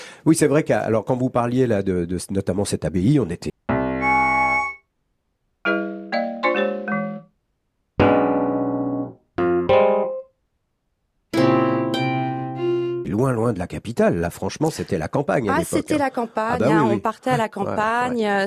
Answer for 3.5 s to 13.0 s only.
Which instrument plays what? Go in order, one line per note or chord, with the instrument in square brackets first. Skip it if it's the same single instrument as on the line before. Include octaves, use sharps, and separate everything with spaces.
[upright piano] C2
[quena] G#5 [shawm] C#6
[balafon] G3 E4 G#4 B4 D#5
A#3 D5 D#5 F5
D4 F4 C5 D5 G#5 C6
G#3 G4 C5 C#5
E3 G#3
[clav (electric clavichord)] B1 B2 G#3 [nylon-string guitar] B3 C#4 D4
[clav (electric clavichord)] F2 [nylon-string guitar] F4
[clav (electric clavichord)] G3 G#3 [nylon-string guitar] C5
[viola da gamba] A#2 C#3 G4 [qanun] C4 E4
[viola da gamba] C3 [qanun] G5
[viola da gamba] F4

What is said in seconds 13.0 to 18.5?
loin, loin de la capitale. Là, franchement, c'était la campagne. Ah, c'était la campagne. Ah, bah hein, on partait à la campagne.